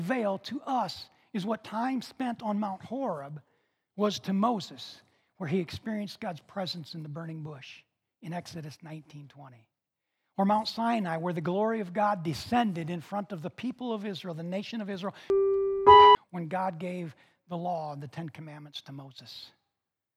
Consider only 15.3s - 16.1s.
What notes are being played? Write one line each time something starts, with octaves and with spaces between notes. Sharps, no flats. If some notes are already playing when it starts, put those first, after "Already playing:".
Already playing: G4
G#4 B5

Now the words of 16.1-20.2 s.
when God gave the law, and the Ten Commandments to Moses.